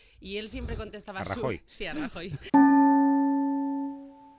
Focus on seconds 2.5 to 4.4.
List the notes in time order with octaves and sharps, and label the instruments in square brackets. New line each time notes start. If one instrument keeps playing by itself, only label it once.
[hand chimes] C#4 A5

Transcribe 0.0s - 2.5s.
y él siempre contestaba ¿A Rajoy? Su, sí, a Rajoy.